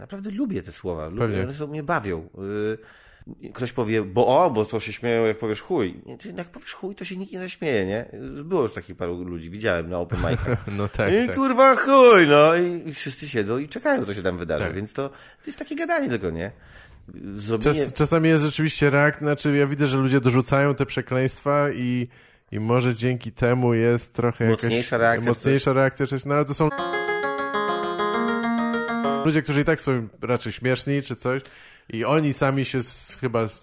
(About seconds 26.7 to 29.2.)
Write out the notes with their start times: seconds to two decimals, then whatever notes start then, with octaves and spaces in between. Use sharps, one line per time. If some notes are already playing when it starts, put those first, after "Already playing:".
Already playing: C#4
26.78 F3
26.93 G#4
27.08 G#4
27.23 C#4
27.38 C#4
27.54 G#3
27.68 F3
27.83 F3
27.99 G#3
28.14 A#3
28.28 A#4
28.43 A#3
28.58 D#4
28.74 A#4
28.88 A#3
29.04 C#3